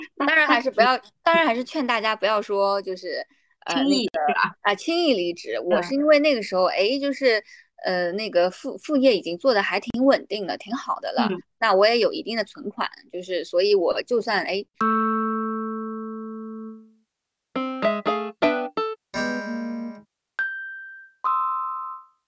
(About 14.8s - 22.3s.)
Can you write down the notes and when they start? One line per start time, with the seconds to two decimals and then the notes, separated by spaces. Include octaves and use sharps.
14.81 A3 A4 C#6 E6 G6
17.56 C4
17.82 G#3 E5
18.06 A3 G#4 F5
18.42 B3 D4 B4 E5 G5
18.77 A4
19.14 G3 G#3 B3 G4
19.45 A#3
20.39 G6
21.24 C6 D#6 E6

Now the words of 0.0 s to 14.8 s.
当然还是不要， 当然还是劝大家不要说就是轻易啊轻易离职。我是因为那个时候，哎，就是。呃，那个副副业已经做的还挺稳定的，挺好的了。那我也有一定的存款，就是所以我就算哎，